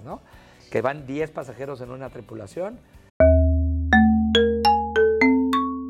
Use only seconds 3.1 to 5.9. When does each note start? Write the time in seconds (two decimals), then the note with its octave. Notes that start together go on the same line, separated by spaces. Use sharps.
3.20 D#2
3.93 A3
4.35 A#4
4.65 G#5
4.96 A4
5.21 C4
5.53 C#6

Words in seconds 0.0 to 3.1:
no? Que van 10 pasajeros en una tripulación,